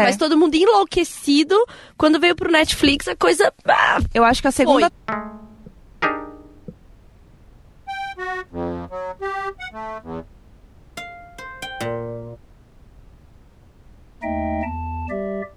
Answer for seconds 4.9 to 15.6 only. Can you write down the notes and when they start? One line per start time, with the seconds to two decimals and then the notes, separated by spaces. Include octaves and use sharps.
5.08 G#3 A3
6.02 D4 D#4 G4 G#4 A#4
7.88 G5
8.18 F#4
8.51 F2
8.90 F#3
9.21 G4
9.60 F#5
9.73 A3
10.02 E2
10.97 F5
11.38 C5
11.62 G5
11.80 A#2
14.23 D#2 A3 D#4 D#5 E5 G5
14.63 E2 A5
15.10 G3 G4 D5 E5